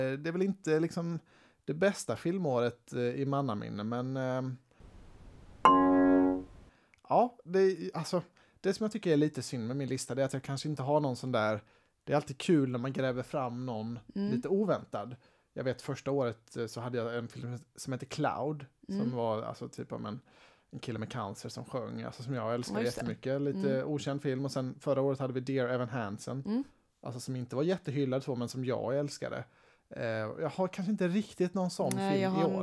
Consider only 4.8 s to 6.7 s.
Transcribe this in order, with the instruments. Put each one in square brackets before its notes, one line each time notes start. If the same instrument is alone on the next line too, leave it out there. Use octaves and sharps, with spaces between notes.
[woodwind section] F#2 C#4 [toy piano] C6